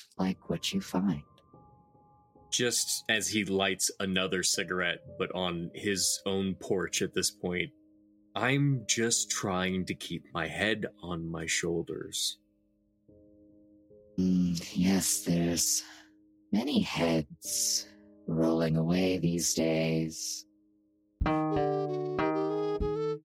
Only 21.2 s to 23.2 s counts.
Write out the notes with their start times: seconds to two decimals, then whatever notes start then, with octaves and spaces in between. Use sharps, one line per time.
21.21 D3
21.26 D#3
21.51 G#4
21.56 D3 G4
21.88 F#4
22.18 D#3 G4
22.34 G4
22.50 G#4
22.80 D#3 G#4
22.96 A4